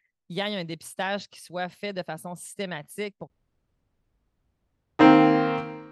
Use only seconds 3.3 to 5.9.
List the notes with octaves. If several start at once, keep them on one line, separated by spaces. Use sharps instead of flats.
D#3 A#3 C4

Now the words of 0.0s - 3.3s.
y ait un dépistage qui soit fait de façon systématique pour